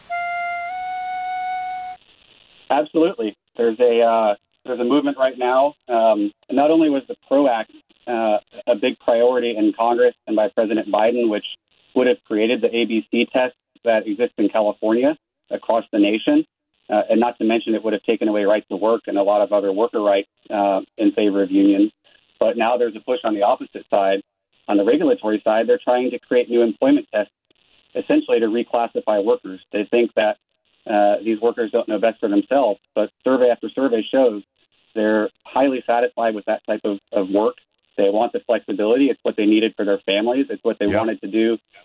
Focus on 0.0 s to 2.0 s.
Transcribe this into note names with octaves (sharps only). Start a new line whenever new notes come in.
F5
F#5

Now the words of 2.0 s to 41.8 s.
Absolutely. There's a uh, there's a movement right now. Um, not only was the PRO Act uh, a big priority in Congress and by President Biden, which would have created the ABC test that exists in California across the nation. Uh, and not to mention, it would have taken away right to work and a lot of other worker rights uh, in favor of unions. But now there's a push on the opposite side. On the regulatory side, they're trying to create new employment tests, essentially to reclassify workers. They think that uh, these workers don't know best for themselves, but survey after survey shows they're highly satisfied with that type of, of work they want the flexibility. It's what they needed for their families. It's what they wanted to do